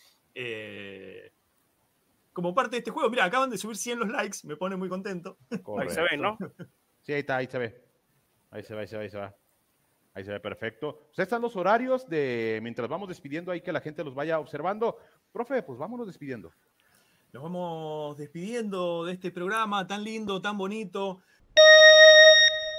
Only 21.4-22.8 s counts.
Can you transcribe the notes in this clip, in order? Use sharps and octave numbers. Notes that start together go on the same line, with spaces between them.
D#5 A#6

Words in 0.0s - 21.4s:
Eh, como parte de este juego, mira, acaban de subir 100 los likes, me pone muy contento. Ahí se ve, ¿no? Sí, ahí está, ahí se ve. Ahí se va, ahí se va, ahí se va. Ahí se ve perfecto. Pues están los horarios de mientras vamos despidiendo ahí que la gente los vaya observando. Profe, pues vámonos despidiendo. Nos vamos despidiendo de este programa tan lindo, tan bonito,